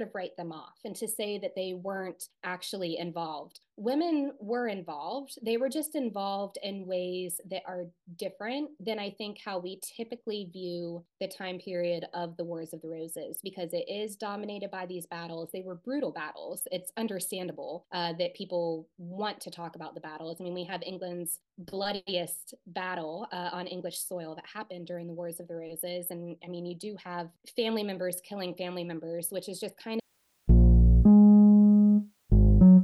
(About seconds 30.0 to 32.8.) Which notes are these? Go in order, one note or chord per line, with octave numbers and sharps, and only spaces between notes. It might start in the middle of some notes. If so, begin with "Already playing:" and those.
A#1
G#3
G#1
F#3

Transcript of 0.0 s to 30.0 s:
of write them off and to say that they weren't actually involved women were involved. They were just involved in ways that are different than I think how we typically view the time period of the Wars of the Roses because it is dominated by these battles. They were brutal battles. It's understandable uh, that people want to talk about the battles. I mean, we have England's bloodiest battle uh, on English soil that happened during the Wars of the Roses. And I mean, you do have family members killing family members, which is just kind